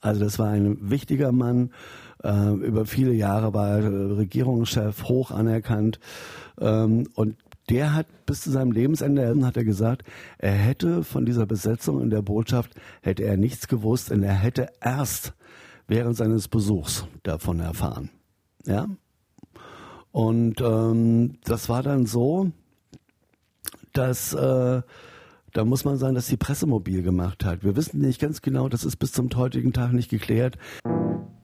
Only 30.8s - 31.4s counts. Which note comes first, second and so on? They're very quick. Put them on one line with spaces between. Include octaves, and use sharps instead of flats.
A#2 E3 G2 G3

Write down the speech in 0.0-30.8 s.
Also das war ein wichtiger Mann, äh, über viele Jahre war er Regierungschef, hoch anerkannt ähm, und der hat bis zu seinem Lebensende hat er gesagt, er hätte von dieser Besetzung in der Botschaft hätte er nichts gewusst und er hätte erst während seines Besuchs davon erfahren. Ja. Und ähm, das war dann so, dass äh, da muss man sagen, dass die Presse mobil gemacht hat. Wir wissen nicht ganz genau, das ist bis zum heutigen Tag nicht geklärt,